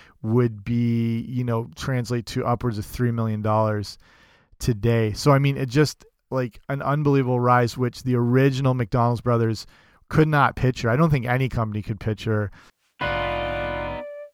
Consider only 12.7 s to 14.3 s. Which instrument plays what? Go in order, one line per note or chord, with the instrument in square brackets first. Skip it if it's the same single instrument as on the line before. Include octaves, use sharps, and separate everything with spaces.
[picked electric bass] A#1 G#2 D3 [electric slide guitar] B3 D#4 [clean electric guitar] F4 B4 [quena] D5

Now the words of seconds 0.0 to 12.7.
would be, you know, translate to upwards of three million dollars today. So I mean, it just like an unbelievable rise, which the original McDonald's brothers could not picture. I don't think any company could picture